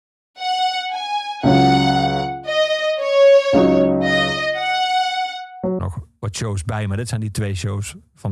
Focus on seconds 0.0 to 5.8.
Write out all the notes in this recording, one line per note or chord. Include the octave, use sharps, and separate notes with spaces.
F#5
G#5
C#2 C#3 F#3 F#5
D#5
C#5
C#2 C#3 F#3 D#4
D#5
F#5
F#3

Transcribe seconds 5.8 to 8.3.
nog wat shows bij. Maar dit zijn die twee shows van